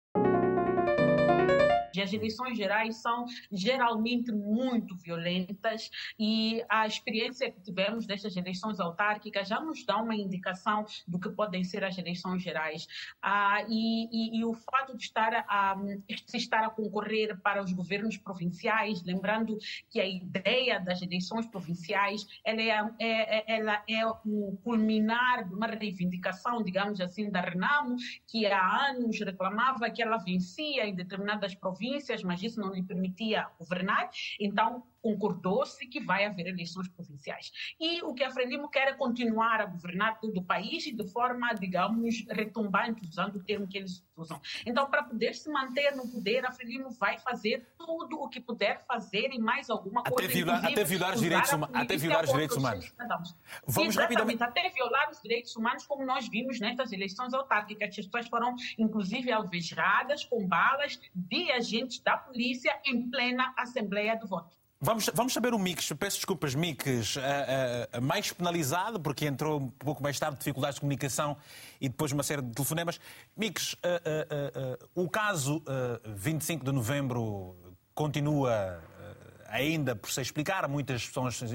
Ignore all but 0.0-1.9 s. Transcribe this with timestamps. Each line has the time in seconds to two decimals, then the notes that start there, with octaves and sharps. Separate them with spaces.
0.15 B2 F#3 A3 C#4 G#4
0.25 F#4
0.34 F4
0.43 F#4
0.57 F4
0.66 F#4
0.77 F4
0.87 D5
0.97 D3 F3 B3 D5
1.08 D5
1.18 D5
1.28 F4
1.39 F#4
1.49 C#5
1.59 D5
1.70 F5